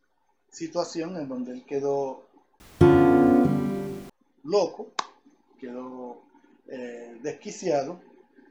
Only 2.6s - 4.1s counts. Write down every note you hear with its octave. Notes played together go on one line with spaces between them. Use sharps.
D3 B3 C#4 F4 A4
G3